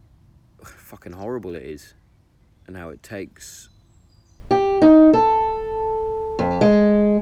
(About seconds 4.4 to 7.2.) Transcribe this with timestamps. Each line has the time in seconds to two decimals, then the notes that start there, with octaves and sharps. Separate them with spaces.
4.51 G4
4.82 D#4
5.13 A4
6.39 F2
6.61 G#3